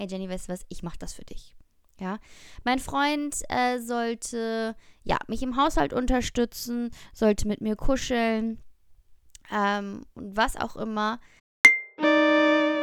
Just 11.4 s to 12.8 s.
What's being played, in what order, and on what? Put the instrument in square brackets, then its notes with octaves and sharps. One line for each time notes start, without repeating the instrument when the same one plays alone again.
[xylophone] C7
[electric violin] D#4 D5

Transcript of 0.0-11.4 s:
ey Jenny, weißt du was, ich mach das für dich. Ja, mein Freund äh, sollte ja mich im Haushalt unterstützen, sollte mit mir kuscheln ähm, und was auch immer,